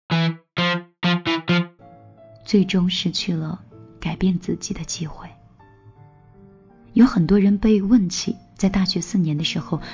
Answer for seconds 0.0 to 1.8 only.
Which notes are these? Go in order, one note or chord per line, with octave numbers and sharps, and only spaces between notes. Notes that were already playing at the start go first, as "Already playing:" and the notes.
E3
F3
F3
E3
F3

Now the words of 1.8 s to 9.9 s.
最终失去了改变自己的机会。有很多人被问起在大学四年的时候